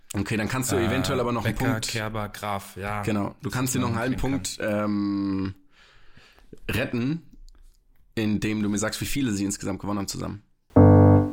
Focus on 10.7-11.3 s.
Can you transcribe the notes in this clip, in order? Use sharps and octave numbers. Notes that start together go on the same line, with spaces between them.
G1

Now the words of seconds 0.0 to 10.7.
Okay, dann kannst du eventuell aber noch einen Äh, Becker, Punkt. Kerber, Graf, ja. Genau, du kannst dir noch einen halben Punkt ähm, retten, indem du mir sagst, wie viele sie insgesamt gewonnen haben zusammen.